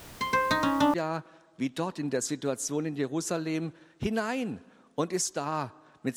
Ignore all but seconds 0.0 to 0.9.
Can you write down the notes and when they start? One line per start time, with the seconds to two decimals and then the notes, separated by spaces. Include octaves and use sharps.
0.21 C6
0.33 C5
0.51 D#4
0.63 C#4
0.80 D4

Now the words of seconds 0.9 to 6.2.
ja, wie dort in der Situation in Jerusalem, hinein und ist da mit